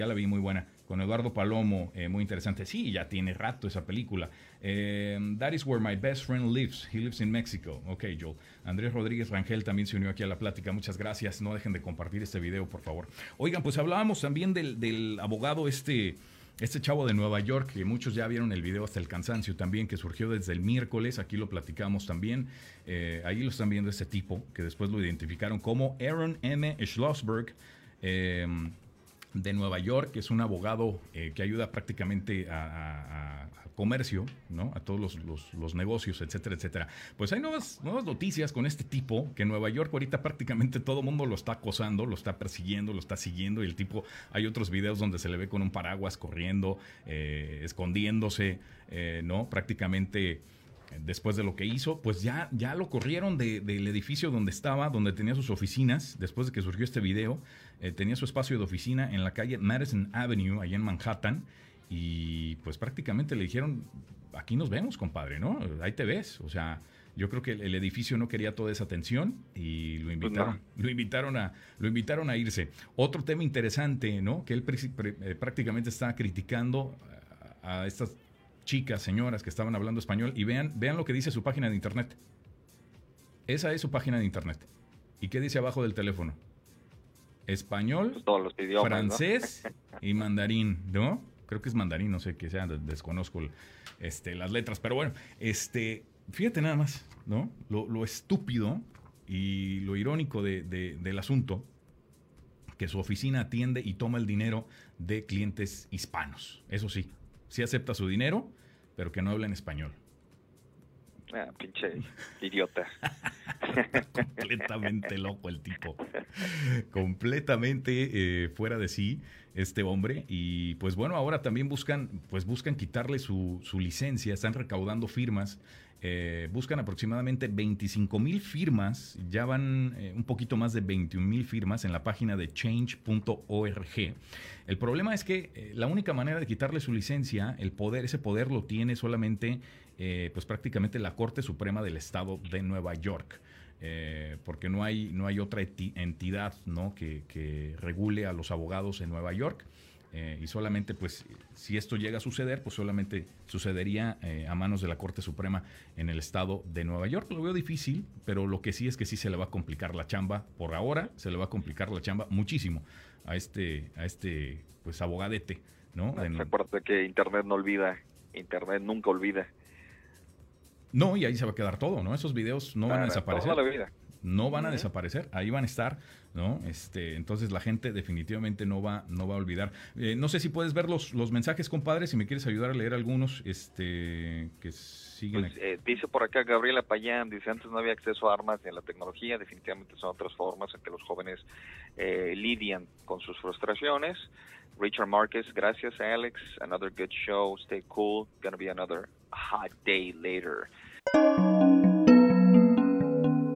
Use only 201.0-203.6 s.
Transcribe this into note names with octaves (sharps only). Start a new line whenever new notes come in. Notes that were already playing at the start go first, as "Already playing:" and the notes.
C#5
C#4 D#4 D#5
F#3
C#4
F#3
F#3 B3 B4
F#3
A#3
C#4
D#3
C#4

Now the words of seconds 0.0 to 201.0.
la vi muy buena, con Eduardo Palomo, eh, muy interesante. Sí, ya tiene rato esa película. Eh, that is where my best friend lives. He lives in Mexico. Ok, Joel. Andrés Rodríguez Rangel también se unió aquí a la plática. Muchas gracias. No dejen de compartir este video, por favor. Oigan, pues hablábamos también del, del abogado este este chavo de Nueva York, que muchos ya vieron el video hasta el cansancio también, que surgió desde el miércoles, aquí lo platicamos también. Eh, ahí lo están viendo este tipo, que después lo identificaron como Aaron M. Schlossberg. Eh, de Nueva York, que es un abogado eh, que ayuda prácticamente a, comercio, ¿no? A todos los, negocios, etcétera, etcétera. Pues hay nuevas, nuevas noticias con este tipo, que en Nueva York ahorita prácticamente todo el mundo lo está acosando, lo está persiguiendo, lo está siguiendo, y el tipo, hay otros videos donde se le ve con un paraguas corriendo, eh, escondiéndose, eh, ¿no? Prácticamente después de lo que hizo, pues ya, ya lo corrieron del edificio donde estaba, donde tenía sus oficinas, después de que surgió este video, eh, tenía su espacio de oficina en la calle Madison Avenue, allá en Manhattan, y pues prácticamente le dijeron, aquí nos vemos, compadre, ¿no? Ahí te ves, o sea... Yo creo que el, edificio no quería toda esa atención y lo pues invitaron, lo invitaron a, lo invitaron a irse. Otro tema interesante, ¿no? Que él eh, prácticamente está criticando a estas chicas, señoras que estaban hablando español y vean, vean lo que dice su página de internet. Esa es su página de internet. ¿Y qué dice abajo del teléfono? Español, pues todos los idiomas, francés y mandarín, ¿no? Creo que es mandarín, no sé qué sea, desconozco este, las letras, pero bueno, este, fíjate nada más, ¿no? Lo, estúpido y lo irónico del asunto, que su oficina atiende y toma el dinero de clientes hispanos, eso sí, sí acepta su dinero, pero que no habla en español. Ah, pinche idiota. Completamente loco el tipo. Completamente eh, fuera de sí este hombre. Y pues bueno, ahora también buscan, pues buscan quitarle su, su licencia, están recaudando firmas eh, buscan aproximadamente 25 mil firmas, ya van eh, un poquito más de 21 mil firmas en la página de change.org. El problema es que la única manera de quitarle su licencia, el poder, ese poder lo tiene solamente, pues prácticamente la Corte Suprema del Estado de Nueva York. porque no hay, no hay otra entidad ¿no? que, que regule a los abogados en Nueva York. Eh, y solamente, pues, si esto llega a suceder, pues solamente sucedería eh, a manos de la Corte Suprema en el estado de Nueva York. Lo veo difícil, pero lo que sí es que sí se le va a complicar la chamba. Por ahora, se le va a complicar la chamba muchísimo a este, a este, pues, abogadete, ¿no? Recuerda que Internet no olvida, Internet nunca olvida. No, y ahí se va a quedar todo, ¿no? Esos videos no van a desaparecer. Toda la vida no van a desaparecer, ahí van a estar, ¿no? Este, entonces la gente definitivamente no va, no va a olvidar. Eh, no sé si puedes ver los, los mensajes, compadre, si me quieres ayudar a leer algunos, este, que siguen. Pues, eh, dice por acá Gabriela Payán, dice antes no había acceso a armas ni a la tecnología, definitivamente son otras formas en que los jóvenes eh, lidian con sus frustraciones. Richard Marquez, gracias Alex, another good show, stay cool, gonna be another hot day later.